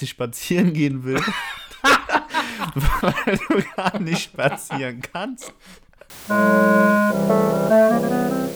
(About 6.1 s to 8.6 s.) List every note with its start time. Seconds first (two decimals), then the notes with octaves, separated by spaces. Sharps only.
6.29 A2 F#3 G#3
7.09 C#2 C3 E3 G3
7.29 A3
7.50 G3
7.69 A3
7.89 C#2 C3 E3 G3 A#3
8.01 A#3
8.09 B3
8.30 C4